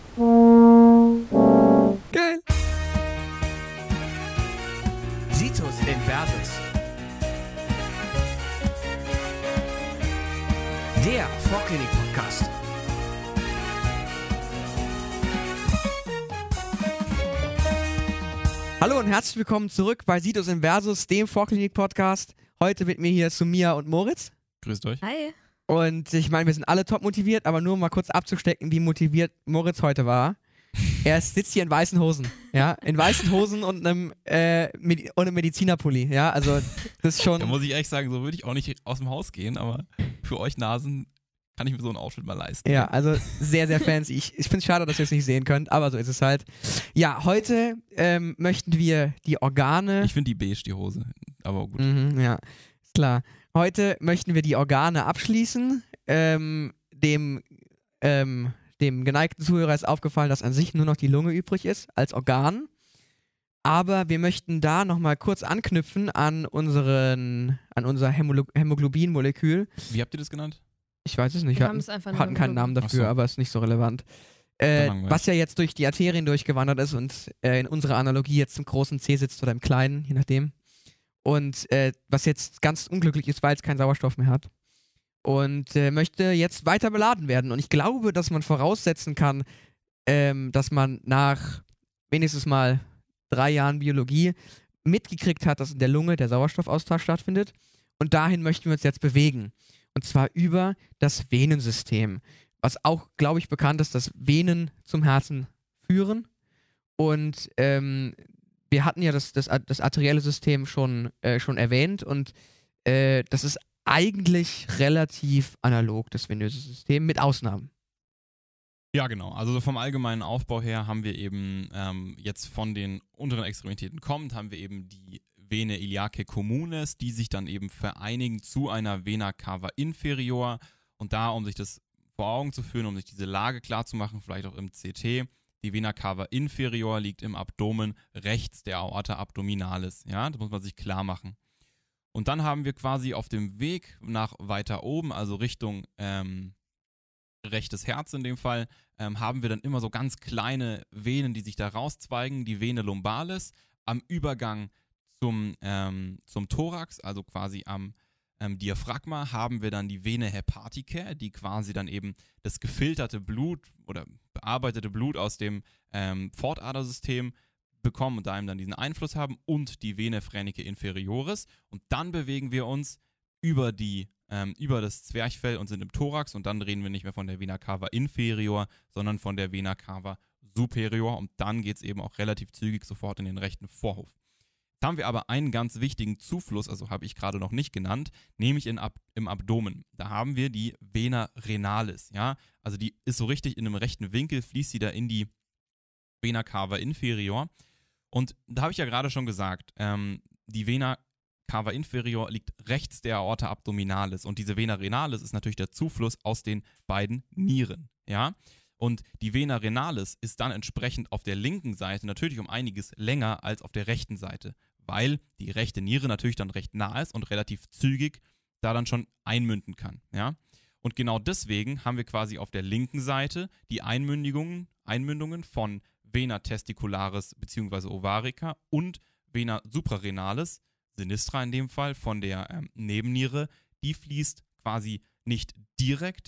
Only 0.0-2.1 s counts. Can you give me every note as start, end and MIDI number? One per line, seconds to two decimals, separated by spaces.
0.17 1.20 58
1.31 1.89 47
1.31 1.89 55
1.31 1.89 57
1.31 1.89 58
1.31 1.89 61